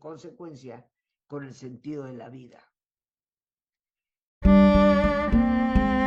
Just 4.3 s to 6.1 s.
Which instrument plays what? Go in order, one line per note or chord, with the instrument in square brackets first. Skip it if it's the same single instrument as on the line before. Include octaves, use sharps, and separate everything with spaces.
[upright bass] G3 [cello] D4
[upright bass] G3
G#3
[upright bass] A#3 [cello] C4
[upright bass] G#3